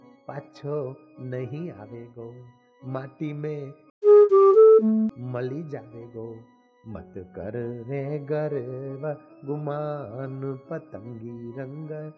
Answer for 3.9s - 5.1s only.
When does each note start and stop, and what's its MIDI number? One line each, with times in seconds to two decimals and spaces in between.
4.04 4.23 68
4.30 4.51 67
4.54 4.77 69
4.80 5.05 57